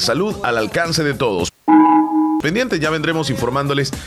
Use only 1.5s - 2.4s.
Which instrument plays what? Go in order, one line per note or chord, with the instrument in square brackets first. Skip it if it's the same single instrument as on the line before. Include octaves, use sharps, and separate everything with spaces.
[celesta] D#4 G#5 B5